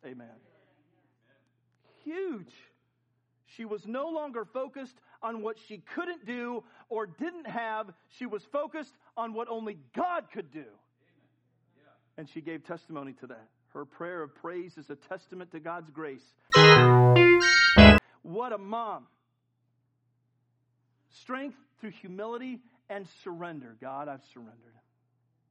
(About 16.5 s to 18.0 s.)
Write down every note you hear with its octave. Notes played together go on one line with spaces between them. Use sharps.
D#3 G#4 B4 C6 E6 A#6
B2
F4
F6 G6 A#6 C#7
D2 G2 G#3 B4 E5 E7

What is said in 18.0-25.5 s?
What a mom. Strength through humility and surrender. God, I've surrendered.